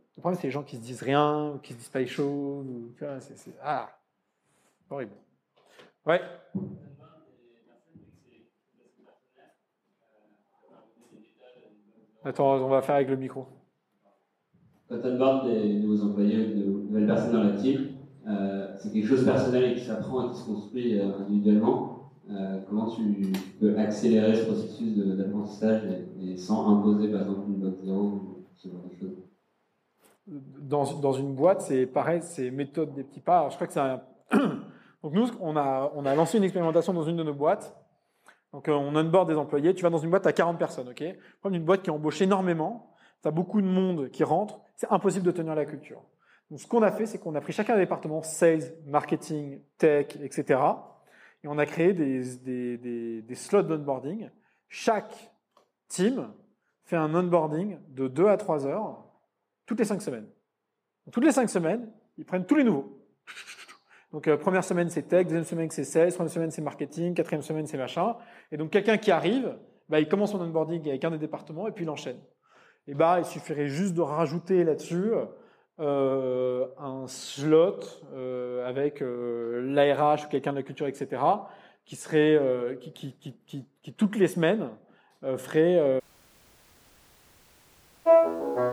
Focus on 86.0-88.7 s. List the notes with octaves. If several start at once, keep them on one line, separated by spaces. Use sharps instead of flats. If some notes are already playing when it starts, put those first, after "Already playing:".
E4
E2
C#2
B2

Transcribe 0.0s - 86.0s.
Le problème, c'est les gens qui se disent rien, ou qui se disent pas les choses, ah, horrible. Ouais. Attends, on va faire avec le micro. Quand on aborde des nouveaux employés ou de nouvelles personnes dans la team, euh, c'est quelque chose de personnel et qui s'apprend et qui se construit euh, individuellement. Euh, comment tu peux accélérer ce processus d'apprentissage et, et sans imposer par exemple une boîte zéro ou ce genre de choses? Dans, dans une boîte, c'est pareil, c'est méthode des petits pas. Alors, je crois que c'est un... Donc nous, on a, on a lancé une expérimentation dans une de nos boîtes. Donc euh, on onboard des employés. Tu vas dans une boîte, as 40 personnes, ok? Comme une boîte qui embauche énormément, tu as beaucoup de monde qui rentre, c'est impossible de tenir la culture. Donc ce qu'on a fait, c'est qu'on a pris chacun des départements, sales, marketing, tech, etc. Et on a créé des, des, des, des slots d'onboarding. Chaque team fait un onboarding de 2 à 3 heures toutes les cinq semaines. Donc, toutes les cinq semaines, ils prennent tous les nouveaux. Donc euh, première semaine c'est tech, deuxième semaine c'est sales, troisième semaine c'est marketing, quatrième semaine c'est machin. Et donc quelqu'un qui arrive, bah, il commence son onboarding avec un des départements et puis il enchaîne. Et bah il suffirait juste de rajouter là-dessus euh, un slot euh, avec euh, l'ARH ou quelqu'un de la culture, etc. qui serait euh, qui, qui, qui, qui, toutes les semaines euh, ferait